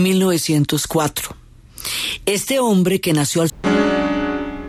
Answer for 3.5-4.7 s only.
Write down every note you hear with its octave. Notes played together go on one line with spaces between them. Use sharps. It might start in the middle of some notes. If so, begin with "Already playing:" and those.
F#3 G#3 C#4 D4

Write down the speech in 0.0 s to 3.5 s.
1904. Este hombre que nació al